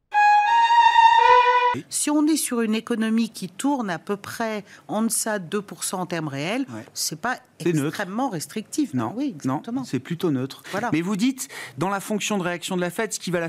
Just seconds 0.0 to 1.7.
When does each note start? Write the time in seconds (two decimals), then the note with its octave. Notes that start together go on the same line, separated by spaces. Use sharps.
0.13 G#5
0.47 A#5
1.21 B4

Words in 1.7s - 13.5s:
Si on est sur une économie qui tourne à peu près en deçà de 2% en termes réels, c'est pas extrêmement restrictif. Non, oui, exactement. c'est plutôt neutre. Voilà. Mais vous dites, dans la fonction de réaction de la Fed, ce qui va la